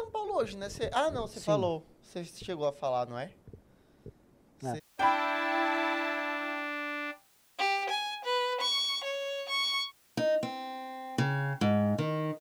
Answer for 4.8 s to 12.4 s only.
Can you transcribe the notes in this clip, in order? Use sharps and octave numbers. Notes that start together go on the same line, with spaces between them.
D4 E4 G5 A5 B5
G4
G#5
B4
C#6
C#5
C#6
D#4
C4
C#3
G#2
D#3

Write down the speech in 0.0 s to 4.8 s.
São Paulo hoje, né? Cê... Ah, não, você falou. Você chegou a falar, não é? Você